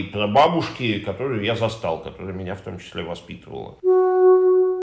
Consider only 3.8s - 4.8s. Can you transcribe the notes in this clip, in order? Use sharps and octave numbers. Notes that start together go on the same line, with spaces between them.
F#4